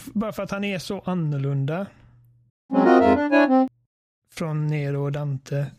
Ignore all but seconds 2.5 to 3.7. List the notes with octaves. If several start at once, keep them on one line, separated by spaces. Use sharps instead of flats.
F#3 G#3 C4 C#4
C4 F4 F#4 A#4 D#5
F2 G#2 F4 A#4 E5
D4
D4 E4 C#5 G#5
C4